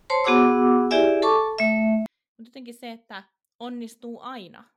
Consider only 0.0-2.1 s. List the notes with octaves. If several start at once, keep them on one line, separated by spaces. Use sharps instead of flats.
C5 C#5 A5 C6
B3 F#4 G#4 F#5 D6 E6
E4 G4 G#4 D5 E5 G#5
A4 A5 C#6 D6
A3 E5